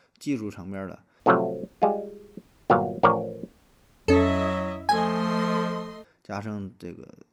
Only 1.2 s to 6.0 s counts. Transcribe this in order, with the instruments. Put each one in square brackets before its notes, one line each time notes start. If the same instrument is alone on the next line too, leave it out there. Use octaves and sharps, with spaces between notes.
[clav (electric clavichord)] A2 C3 F3 F#3 A3
G3 G#3 F4
G1 A#2 F#3 F5
A1 F3 A#4 C#5 D5
[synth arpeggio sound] F2 C#4 [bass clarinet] F#3 [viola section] E4 D#5 E5 [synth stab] A4
[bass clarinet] F3 [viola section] A3 D#5 C6 [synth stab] G#5